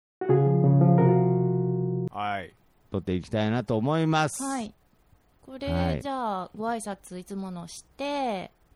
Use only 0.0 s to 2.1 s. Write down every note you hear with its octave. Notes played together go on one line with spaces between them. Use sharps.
F#4
C#3 F4 G#4
F3
C#3
F3
C3 F#4 A#4
F4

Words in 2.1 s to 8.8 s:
はい。撮っていきたいなと思います。はい。これ、はいじゃあ、ご挨拶いつものして、